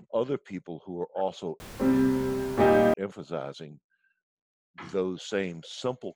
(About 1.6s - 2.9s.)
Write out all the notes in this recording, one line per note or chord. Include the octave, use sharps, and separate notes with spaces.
C3 G3 C4
A#2 G3 D#4 G4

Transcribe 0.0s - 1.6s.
mm. other people who are also